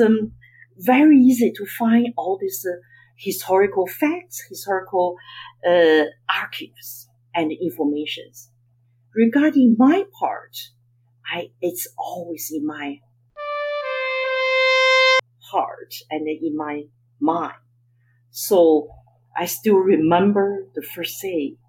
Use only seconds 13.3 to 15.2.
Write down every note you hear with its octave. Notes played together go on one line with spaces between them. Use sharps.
D5
C5
C5